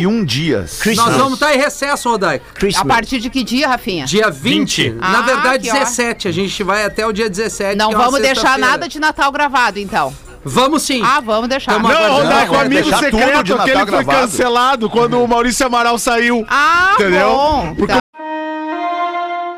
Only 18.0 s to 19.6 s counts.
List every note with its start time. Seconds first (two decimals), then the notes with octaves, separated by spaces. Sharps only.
18.17 D#4
18.72 F4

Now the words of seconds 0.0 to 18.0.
31 dias. Nós vamos estar em recesso, Rodai. A partir de que dia, Rafinha? Dia 20. 20. Na Ah, verdade, que ó. 17. A gente vai até o dia 17. Não que é vamos deixar nada de Natal gravado, então. Vamos sim. Ah, vamos deixar. Tamo Não, aguardando. Rodaico, o amigo secreto, aquele foi gravado. cancelado quando o Maurício Amaral saiu. Ah, Entendeu? bom. Porque Tá.